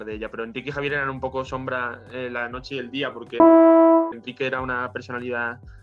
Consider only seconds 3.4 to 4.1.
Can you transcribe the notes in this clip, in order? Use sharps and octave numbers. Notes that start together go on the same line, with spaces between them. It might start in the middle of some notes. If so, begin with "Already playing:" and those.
Already playing: E4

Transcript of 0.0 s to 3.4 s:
de ella. Pero Enrique y Javier eran un poco sombra eh, la noche y el día, porque